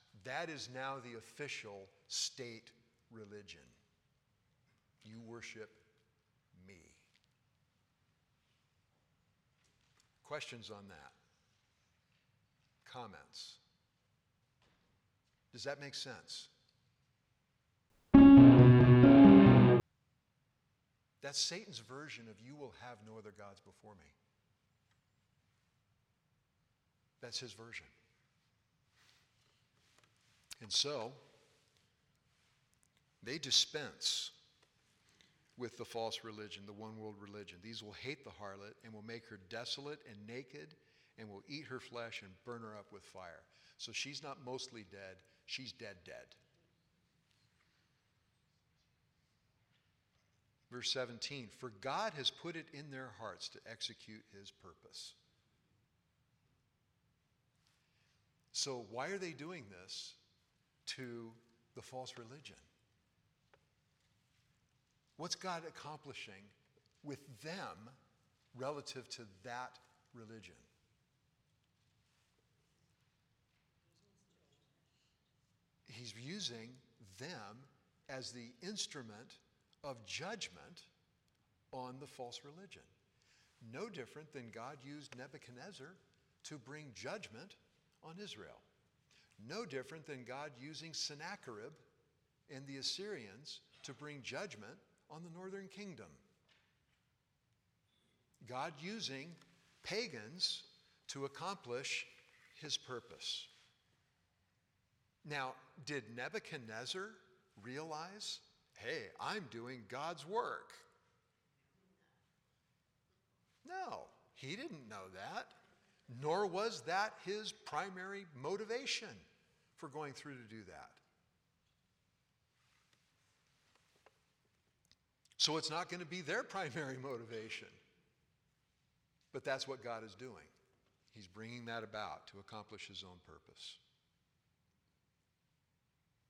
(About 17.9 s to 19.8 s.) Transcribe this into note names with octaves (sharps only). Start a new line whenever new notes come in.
C#4
B2
B2
B2
C#4
G3
B2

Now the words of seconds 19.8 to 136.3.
That's Satan's version of you will have no other gods before me. That's his version. And so, they dispense with the false religion, the one world religion. These will hate the harlot and will make her desolate and naked and will eat her flesh and burn her up with fire. So she's not mostly dead, she's dead, dead. Verse 17 For God has put it in their hearts to execute his purpose. So, why are they doing this to the false religion? What's God accomplishing with them relative to that religion? He's using them as the instrument of judgment on the false religion. No different than God used Nebuchadnezzar to bring judgment on Israel. No different than God using Sennacherib and the Assyrians to bring judgment on the northern kingdom. God using pagans to accomplish his purpose. Now, did Nebuchadnezzar realize, hey, I'm doing God's work? No, he didn't know that, nor was that his primary motivation for going through to do that. So it's not going to be their primary motivation. But that's what God is doing. He's bringing that about to accomplish his own purpose.